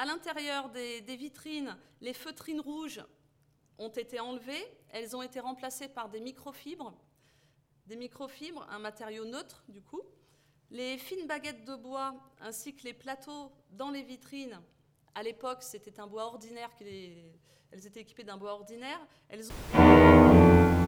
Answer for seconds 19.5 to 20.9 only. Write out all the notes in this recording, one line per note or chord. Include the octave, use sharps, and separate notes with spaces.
E2 D#3 B3
F2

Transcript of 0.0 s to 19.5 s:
l'intérieur des vitrines, les feutrines rouges ont été enlevées, elles ont été remplacées par des microfibres, des microfibres, un matériau neutre du coup. Les fines baguettes de bois ainsi que les plateaux dans les vitrines, à l'époque c'était un bois ordinaire, elles étaient équipées d'un bois ordinaire, elles